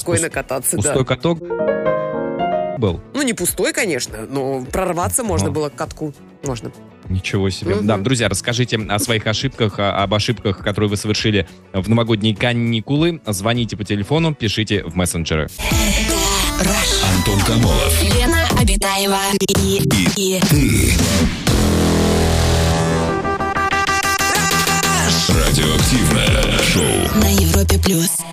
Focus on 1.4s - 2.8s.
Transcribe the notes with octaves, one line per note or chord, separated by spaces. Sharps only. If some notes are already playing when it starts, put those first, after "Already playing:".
Already playing: F3
A#4
G#3 C4 D#4 D#5
A#4 C#5
D#3 C5 D#5
A#3 C#4 F4
F#3 F5
D#5